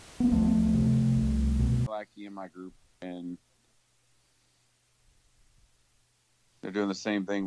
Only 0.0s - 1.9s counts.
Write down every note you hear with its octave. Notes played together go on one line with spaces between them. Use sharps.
B3
D2 F3 A3
C3
C2
B2